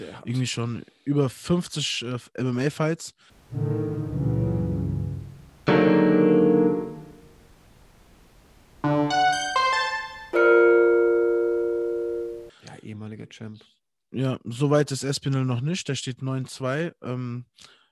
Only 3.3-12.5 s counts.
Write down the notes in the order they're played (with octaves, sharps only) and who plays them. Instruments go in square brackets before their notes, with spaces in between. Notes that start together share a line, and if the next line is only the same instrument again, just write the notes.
[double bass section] A2 D3 D#3
C#2 G2 A#2 C#3 E3 F#3
[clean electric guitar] D3 D#3 F#3 G#3 A#3 D4
[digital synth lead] D3
F#5
G6
C5
A5
[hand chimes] F4 A#4 C5 D5 F6 C#7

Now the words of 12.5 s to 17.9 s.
Ja, ehemaliger Champ. Ja, soweit ist Espinel noch nicht. Der steht 9-2. Ähm,